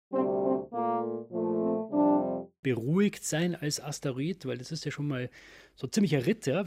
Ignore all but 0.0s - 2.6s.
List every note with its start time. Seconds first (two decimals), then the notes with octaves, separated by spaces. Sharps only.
0.12 D2 C3 G3 C4
0.43 C4
0.72 A#2 A3 A#3
1.32 A#2 F3 A3
1.61 C4
1.90 F2 C3 G3 D4